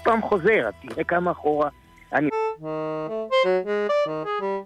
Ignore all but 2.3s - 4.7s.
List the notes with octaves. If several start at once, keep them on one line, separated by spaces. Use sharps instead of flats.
A4
D#3
A3
C5
F#3
G#3
D5
D#3
G#4
G3